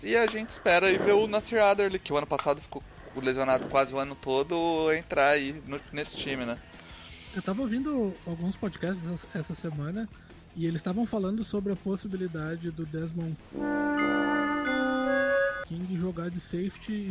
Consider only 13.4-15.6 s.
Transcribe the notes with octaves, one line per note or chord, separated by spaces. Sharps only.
C#2 D4
C#2 D#6 C7
C4 F#6 C7
C#5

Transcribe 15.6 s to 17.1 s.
King jogar de safety